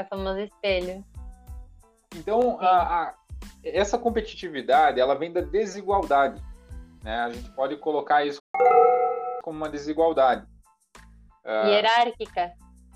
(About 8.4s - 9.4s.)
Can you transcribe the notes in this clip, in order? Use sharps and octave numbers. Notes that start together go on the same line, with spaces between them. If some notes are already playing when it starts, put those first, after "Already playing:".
G5
B4
F#5
A#4